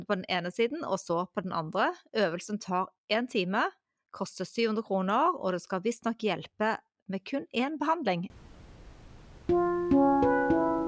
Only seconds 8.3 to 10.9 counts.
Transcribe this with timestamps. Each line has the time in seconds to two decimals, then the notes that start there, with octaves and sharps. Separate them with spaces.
9.49 F4
9.91 C#4
10.23 B4
10.50 E4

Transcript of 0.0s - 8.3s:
du på den ene siden, og så på den andre. Øvelsen tar én time, koster 700 kroner, og det skal visstnok hjelpe med kun én behandling.